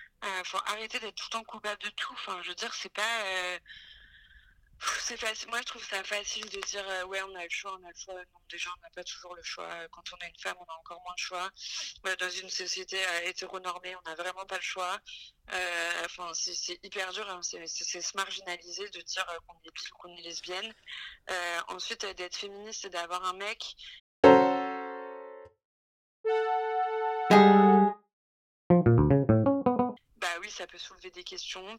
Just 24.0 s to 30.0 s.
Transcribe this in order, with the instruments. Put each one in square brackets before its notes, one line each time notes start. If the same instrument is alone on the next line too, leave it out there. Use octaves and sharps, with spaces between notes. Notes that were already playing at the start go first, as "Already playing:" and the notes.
[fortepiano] C#4 F#4 A4 C5 A#5
[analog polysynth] A4 F#5
[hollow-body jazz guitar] G3 [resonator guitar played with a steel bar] G#3 G#4
[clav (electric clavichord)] F3
A#2
D2
C#3
A2
C#4
B3
B3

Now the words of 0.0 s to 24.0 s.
Euh, faut arrêter d'être tout le temps coupable de tout. Enfin, je veux dire, c'est pas. Euh, c'est facile. Moi, je trouve ça facile de dire euh, ouais, on a le choix, on a le choix. Non, déjà, on n'a pas toujours le choix. Quand on est une femme, on a encore moins le choix. dans une société hétéronormée, on n'a vraiment pas le choix. enfin, c'est hyper dur. Hein. C'est se marginaliser de dire qu'on est qu'on est lesbienne. ensuite, d'être féministe et d'avoir un mec